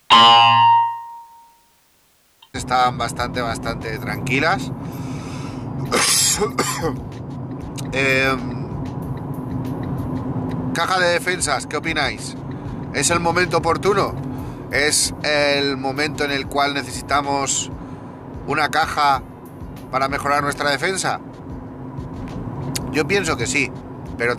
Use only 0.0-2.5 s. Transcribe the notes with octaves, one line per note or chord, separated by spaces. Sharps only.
A#5 C6